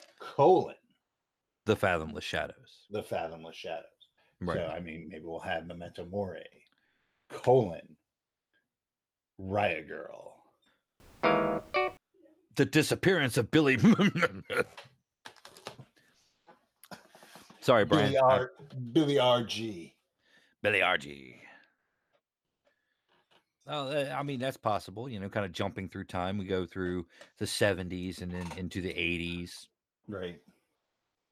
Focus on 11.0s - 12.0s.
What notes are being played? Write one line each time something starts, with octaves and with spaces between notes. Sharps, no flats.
D#2 E3 G#3 A#4 F5
F#4 D5